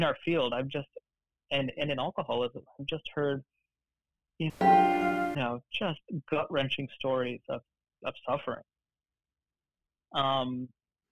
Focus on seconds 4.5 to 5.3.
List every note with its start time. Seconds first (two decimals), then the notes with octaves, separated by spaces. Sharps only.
4.61 F#3 D4 F4 G4
5.01 F5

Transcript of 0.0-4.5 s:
our field, I've just, and and in alcoholism, I've just heard, you